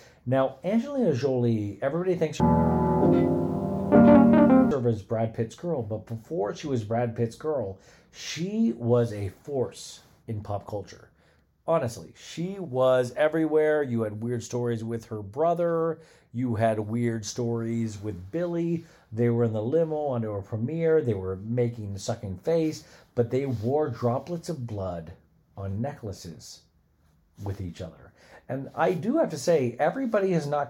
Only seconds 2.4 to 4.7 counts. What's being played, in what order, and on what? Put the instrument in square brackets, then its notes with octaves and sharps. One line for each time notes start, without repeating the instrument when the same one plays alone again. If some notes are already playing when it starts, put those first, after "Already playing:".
Already playing: [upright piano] E2 B2 F#3 A#3
G2 D#3 G3 C4 F4
[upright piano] G#2 D#3 G3 A#3 [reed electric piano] D4
[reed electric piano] D4
C#4
D#4
D4
C4